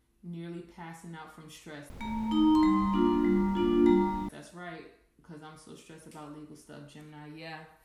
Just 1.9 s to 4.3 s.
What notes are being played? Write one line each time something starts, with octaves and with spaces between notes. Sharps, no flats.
A3 A#5
D#4 A#5
C6
G3 A#5
A#3 D4 F4
G3
A#3 D4 F4
G3 A#5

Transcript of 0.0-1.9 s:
nearly passing out from stress.